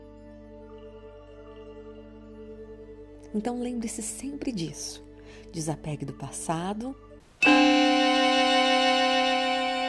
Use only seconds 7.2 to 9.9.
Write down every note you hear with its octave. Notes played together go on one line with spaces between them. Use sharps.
C4 D4 F#5 E7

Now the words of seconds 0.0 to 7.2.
Então lembre-se sempre disso. Desapegue do passado